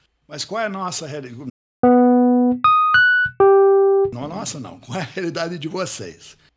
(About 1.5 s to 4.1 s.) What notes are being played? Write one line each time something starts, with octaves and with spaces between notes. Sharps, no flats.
B3
D#6
F#6
G4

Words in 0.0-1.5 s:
Mas qual é a nossa realidade?